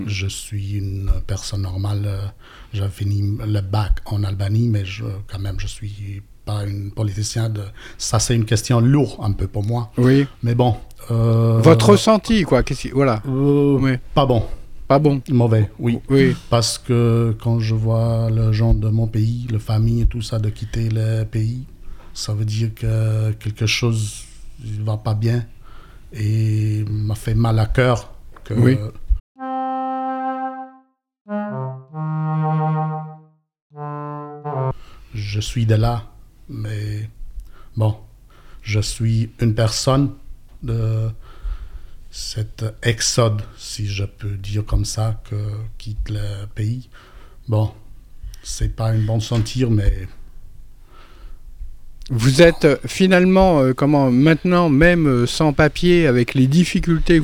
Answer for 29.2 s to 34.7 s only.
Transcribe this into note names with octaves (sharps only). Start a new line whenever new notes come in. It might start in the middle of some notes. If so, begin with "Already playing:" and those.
C4
G#3
C3
D#3
D3
D3
C3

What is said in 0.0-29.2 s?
je suis une personne normale. J'ai fini le bac en Albanie, mais je, quand même, je suis pas un politicien. De... Ça c'est une question lourde un peu pour moi. Oui. Mais bon. euh, Votre ressenti, quoi. qu'est-ce qui- Voilà. euh, Oui. Pas bon, Pas bon. mauvais, oui. Oui. Parce que quand je vois les gens de mon pays, la famille et tout ça, de quitter le pays, ça veut dire que quelque chose ne va pas bien. Et m'a fait mal à cœur que Oui.